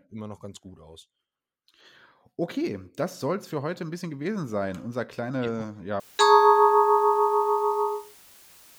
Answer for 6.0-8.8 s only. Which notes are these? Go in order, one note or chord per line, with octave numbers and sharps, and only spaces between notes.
G#4 A5 A#5 C#6 D#6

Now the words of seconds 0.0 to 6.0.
immer noch ganz gut aus. Okay, das soll's für heute ein bisschen gewesen sein. Unser kleine, ja.